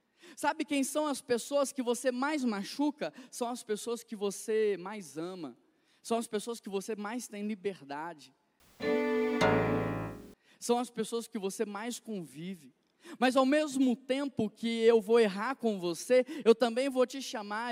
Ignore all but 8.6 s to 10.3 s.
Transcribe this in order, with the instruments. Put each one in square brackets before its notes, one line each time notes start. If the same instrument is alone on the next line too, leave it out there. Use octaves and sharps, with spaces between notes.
[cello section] B3 D4 [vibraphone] A4
[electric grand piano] A1 [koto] F#3 G#3 F5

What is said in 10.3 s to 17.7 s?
são as pessoas que você mais convive. Mas ao mesmo tempo que eu vou errar com você, eu também vou te chamar